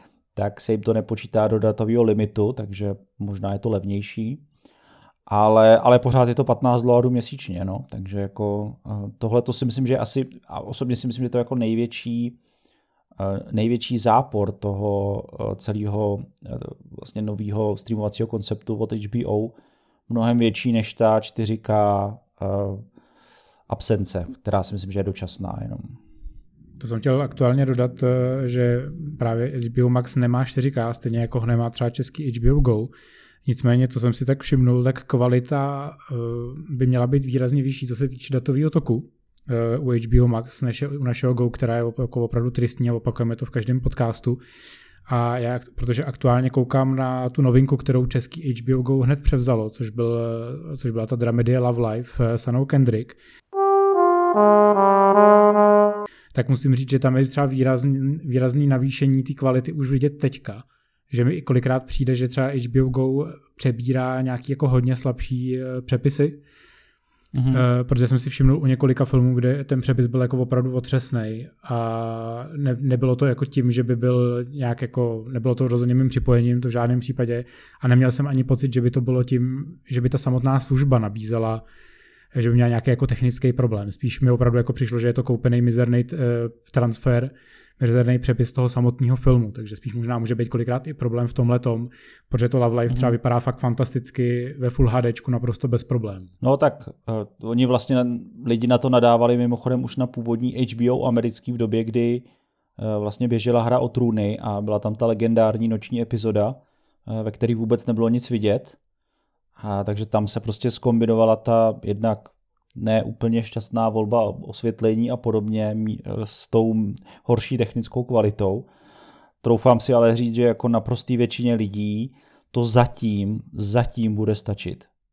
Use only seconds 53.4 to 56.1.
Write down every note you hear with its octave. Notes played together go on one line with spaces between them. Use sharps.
G4
F4
G#3
G3
G#3
G#3